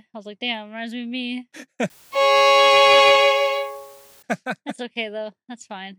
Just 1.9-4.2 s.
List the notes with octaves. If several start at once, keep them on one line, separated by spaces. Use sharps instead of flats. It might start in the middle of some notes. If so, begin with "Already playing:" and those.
G#4 C#5